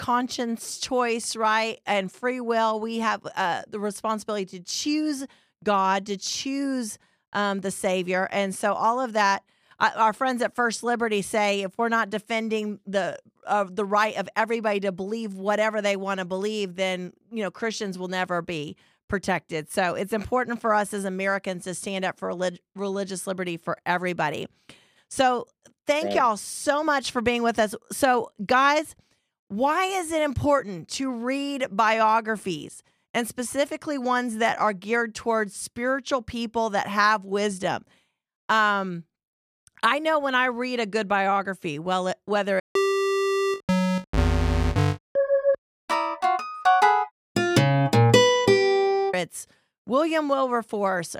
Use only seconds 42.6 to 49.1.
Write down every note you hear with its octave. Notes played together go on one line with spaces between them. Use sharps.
G4
F#3
G#1 E2
G2 D3
C#5
E4 D5 A#5 D#6
F4 F#4
D#6
C#5 F#5 D6
G#4 A4 F#5 B5
F4
C#3
A#2
B4
G4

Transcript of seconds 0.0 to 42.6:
conscience choice, right? And free will. We have uh, the responsibility to choose God, to choose um, the Savior. And so all of that, uh, our friends at First Liberty say if we're not defending the uh, the right of everybody to believe whatever they want to believe, then you know Christians will never be protected. So it's important for us as Americans to stand up for relig- religious liberty for everybody. So thank y'all so much for being with us. So, guys, why is it important to read biographies and specifically ones that are geared towards spiritual people that have wisdom? Um, I know when I read a good biography, well, whether